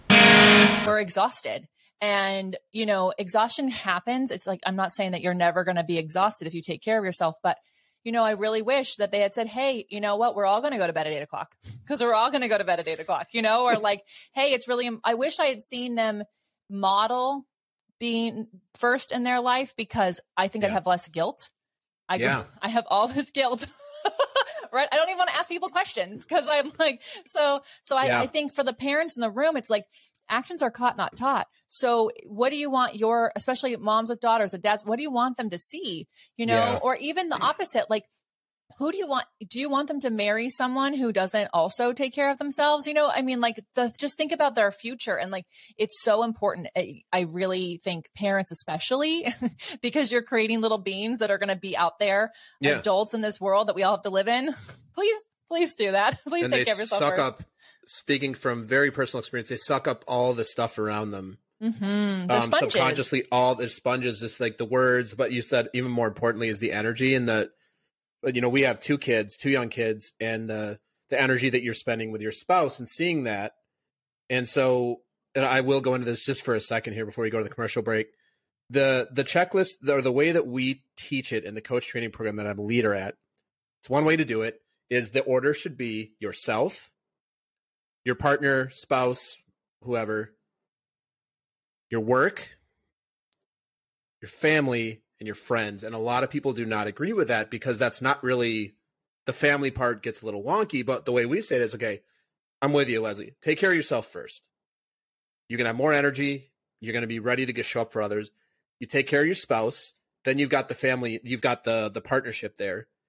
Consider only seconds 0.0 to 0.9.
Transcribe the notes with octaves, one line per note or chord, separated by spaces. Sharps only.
G#3 A#3